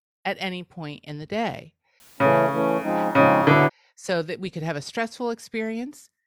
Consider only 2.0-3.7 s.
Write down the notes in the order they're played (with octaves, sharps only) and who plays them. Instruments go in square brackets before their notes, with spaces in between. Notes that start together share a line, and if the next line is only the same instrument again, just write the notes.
[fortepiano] C#3 [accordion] E3 A3 C#4
[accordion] E3 A3 C#4
F3 G#3 C4 D#4
[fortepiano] C#3 [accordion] F3 G#3 C4 D#4
[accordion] B2 F#3 B3 E4 [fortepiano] D3